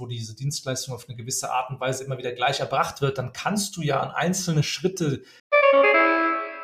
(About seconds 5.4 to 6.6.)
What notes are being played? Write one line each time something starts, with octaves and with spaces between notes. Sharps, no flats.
D5
C#5
C#4
G#4
E4